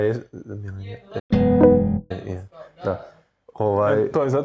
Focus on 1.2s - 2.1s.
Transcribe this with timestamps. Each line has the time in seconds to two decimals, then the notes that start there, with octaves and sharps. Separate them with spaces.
1.32 E1 F#2 G#3 B3
1.61 D#4 B4